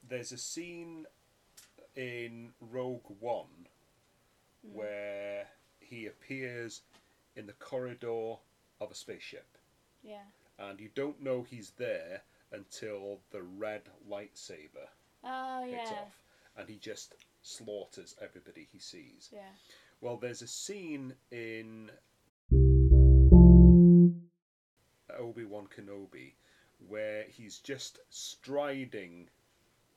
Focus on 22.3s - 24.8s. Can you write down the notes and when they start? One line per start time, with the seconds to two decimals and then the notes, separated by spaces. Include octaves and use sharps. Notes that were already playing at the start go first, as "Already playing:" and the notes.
22.51 C2
22.91 C2
23.32 C2 F3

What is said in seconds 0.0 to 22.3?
there's a scene in Rogue One Mm. where he appears in the corridor of a spaceship, Yeah. and you don't know he's there until the red lightsaber Oh hits yeah. off, and he just slaughters everybody he sees. Yeah. Well, there's a scene in